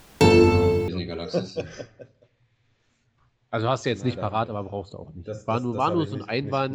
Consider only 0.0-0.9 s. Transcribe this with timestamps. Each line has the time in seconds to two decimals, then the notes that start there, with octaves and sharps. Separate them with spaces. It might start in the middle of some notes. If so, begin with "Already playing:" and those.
0.21 G1 F2 A4